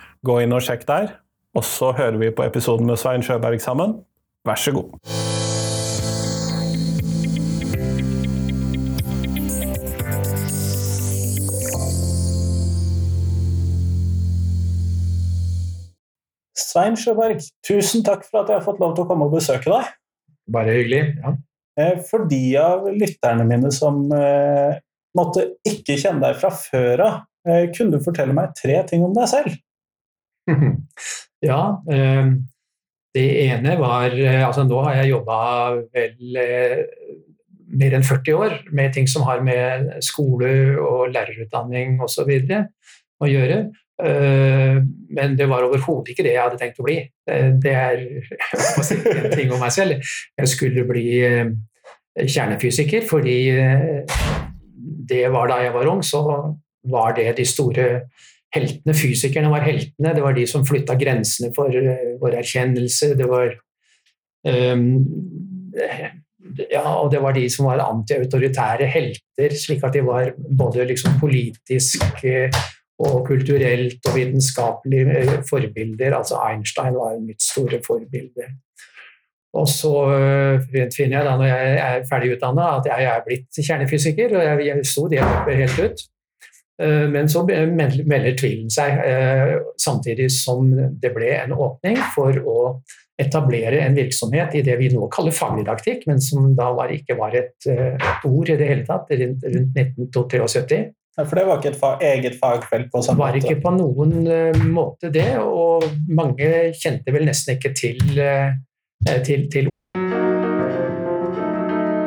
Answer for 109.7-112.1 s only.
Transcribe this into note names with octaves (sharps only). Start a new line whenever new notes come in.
F#3
A#3 D#4 F#4
F#3
A#3 D#4 F#4
C3
F3 C4
C3
F3 C4
F#3
A3 D#4 A4
F#3
A3 D#4 A4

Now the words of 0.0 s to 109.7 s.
Gå inn og sjekk der. Og så hører vi på episoden med Svein Sjøberg sammen. Vær så god. Svein Sjøberg, tusen takk for at jeg har fått lov til å komme og besøke deg. Bare hyggelig. ja. Eh, for de av lytterne mine som eh, måtte ikke kjenne deg fra før av, eh, kunne du fortelle meg tre ting om deg selv? ja, eh, det ene var eh, Altså, nå har jeg jobba vel eh, mer enn 40 år med ting som har med skole og lærerutdanning osv. å gjøre. Eh, men det var overhodet ikke det jeg hadde tenkt å bli. Eh, det er en ting om meg selv. Jeg skulle bli eh, kjernefysiker fordi det var da jeg var ung, så var det de store heltene. Fysikerne var heltene. Det var de som flytta grensene for vår erkjennelse. Det var um, ja, og det var de som var antiautoritære helter, slik at de var både liksom politisk og kulturelt og vitenskapelige eh, forbilder. Altså Einstein var mitt store forbilde. Og så eh, finner jeg da når jeg er ferdig utdanna at jeg er blitt kjernefysiker, og jeg, jeg sto det helt ut. Eh, men så melder tvilen seg, samtidig som det ble en åpning for å etablere en virksomhet i det vi nå kaller fagdidaktikk, men som da var, ikke var et, et, ord i det hele tatt, rundt 1973. For det var ikke et fag, eget fagfelt? på samme måte? Det var ikke på noen uh, måte det, og mange kjente vel nesten ikke til, uh, til, til,